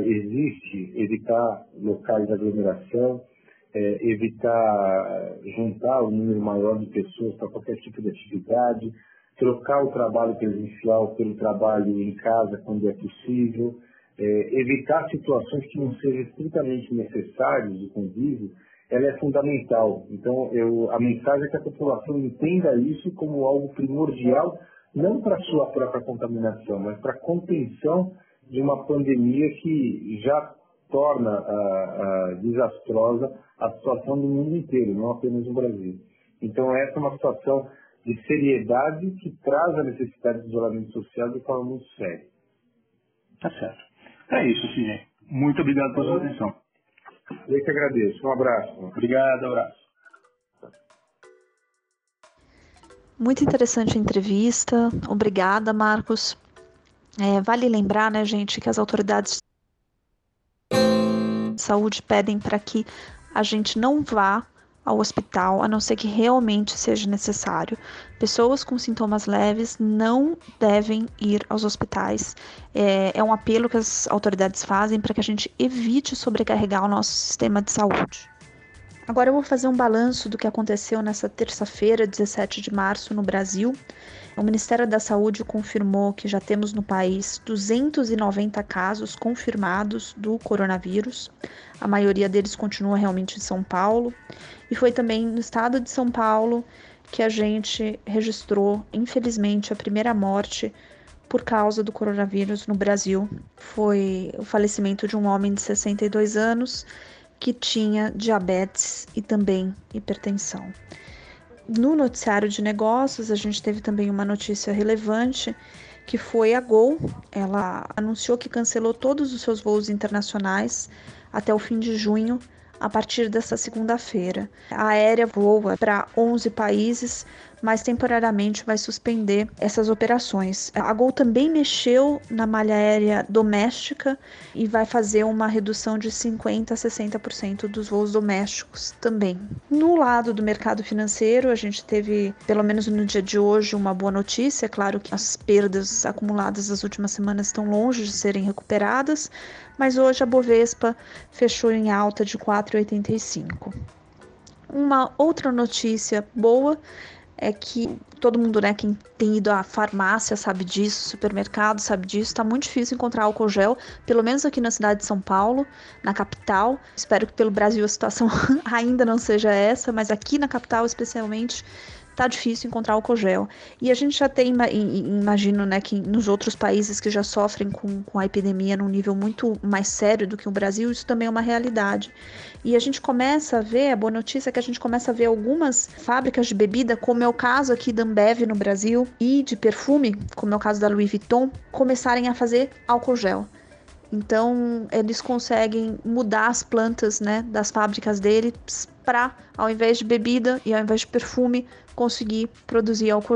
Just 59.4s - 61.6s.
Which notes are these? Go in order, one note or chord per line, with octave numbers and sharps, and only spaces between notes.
A1 C4 C5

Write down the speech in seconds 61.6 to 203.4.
saúde pedem para que a gente não vá ao hospital, a não ser que realmente seja necessário. Pessoas com sintomas leves não devem ir aos hospitais. É, é um apelo que as autoridades fazem para que a gente evite sobrecarregar o nosso sistema de saúde. Agora eu vou fazer um balanço do que aconteceu nessa terça-feira, 17 de março, no Brasil. O Ministério da Saúde confirmou que já temos no país 290 casos confirmados do coronavírus. A maioria deles continua realmente em São Paulo. E foi também no estado de São Paulo que a gente registrou, infelizmente, a primeira morte por causa do coronavírus no Brasil foi o falecimento de um homem de 62 anos que tinha diabetes e também hipertensão. No noticiário de negócios, a gente teve também uma notícia relevante que foi a Gol. Ela anunciou que cancelou todos os seus voos internacionais até o fim de junho a partir desta segunda-feira. A aérea voa para 11 países, mas temporariamente vai suspender essas operações. A Gol também mexeu na malha aérea doméstica e vai fazer uma redução de 50 a 60% dos voos domésticos também. No lado do mercado financeiro, a gente teve, pelo menos no dia de hoje, uma boa notícia. É claro que as perdas acumuladas nas últimas semanas estão longe de serem recuperadas, mas hoje a Bovespa fechou em alta de 4,85. Uma outra notícia boa é que todo mundo, né, quem tem ido à farmácia sabe disso, supermercado sabe disso, tá muito difícil encontrar álcool gel, pelo menos aqui na cidade de São Paulo, na capital. Espero que pelo Brasil a situação ainda não seja essa, mas aqui na capital especialmente tá difícil encontrar álcool gel. E a gente já tem, imagino, né, que nos outros países que já sofrem com, com a epidemia num nível muito mais sério do que o Brasil, isso também é uma realidade. E a gente começa a ver, a boa notícia é que a gente começa a ver algumas fábricas de bebida, como é o caso aqui da Ambev no Brasil, e de perfume, como é o caso da Louis Vuitton, começarem a fazer álcool gel. Então, eles conseguem mudar as plantas né, das fábricas deles para, ao invés de bebida e ao invés de perfume, conseguir produzir álcool